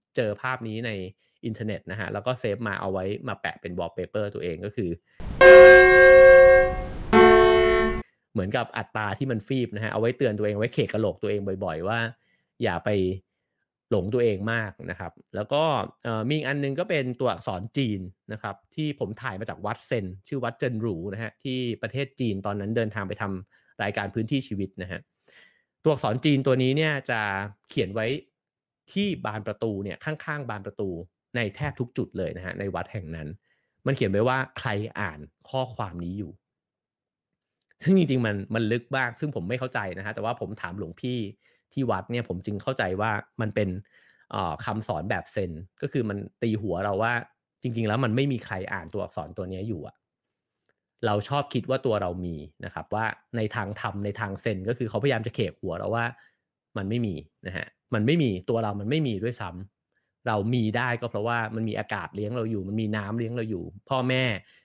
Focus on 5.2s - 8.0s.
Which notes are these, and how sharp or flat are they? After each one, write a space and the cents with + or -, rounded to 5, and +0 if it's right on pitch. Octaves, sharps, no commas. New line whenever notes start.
F#4 +0 C5 +25
A3 +0 F#4 -30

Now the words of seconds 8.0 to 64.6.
เหมือนกับอัตตาที่มันฟีบนะฮะ เอาไว้เตือนตัวเองไว้เขกกระโหลกตัวเองบ่อย ๆ ว่าอย่าไปหลงตัวเองมากนะครับ แล้วก็มีอีกอันนึงก็เป็นตัวอักษรจีนนะครับ ที่ผมถ่ายมาจากวัดเซนชื่อวัดเจินหรูนะฮะที่ประเทศจีนตอนนั้นเดินทางไปทำรายการพื้นที่ชีวิตนะฮะตัวอักษรจีนตัวนี้เนี่ยจะเขียนไว้ที่บานประตูเนี่ยข้างๆ บานประตูในแทบทุกจุดเลยนะฮะในวัดแห่งนั้นมันเขียนไว้ว่าใครอ่านข้อความนี้อยู่ซึ่งจริงๆมันมันลึกบ้างซึ่งผมไม่เข้าใจนะฮะแต่ว่าผมถามหลวงพี่ที่วัดเนี่ยผมจึงเข้าใจว่ามันเป็นคำสอนแบบเซนก็คือมันตีหัวเราว่าจริง ๆ แล้วมันไม่มีใครอ่านตัวอักษรตัวนี้อยู่อะเราชอบคิดว่าตัวเรามีนะครับ ว่าในทางธรรมในทางเซนก็คือเขาพยายามจะเขกหัวเราว่ามันไม่มีนะฮะมันไม่มีตัวเรามันไม่มีด้วยซ้ำเรามีได้ก็เพราะว่ามันมีอากาศเลี้ยงเราอยู่ มันมีน้ำเลี้ยงเราอยู่ พ่อแม่